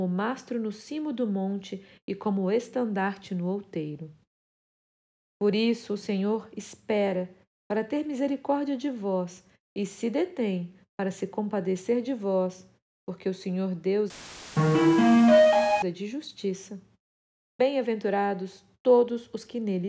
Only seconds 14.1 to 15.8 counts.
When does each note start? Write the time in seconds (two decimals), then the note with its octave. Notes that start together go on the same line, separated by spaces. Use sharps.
14.57 D#3
14.75 E4
14.98 A#3
15.28 D#5
15.53 G#5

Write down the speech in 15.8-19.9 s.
é de justiça. Bem-aventurados todos os que nele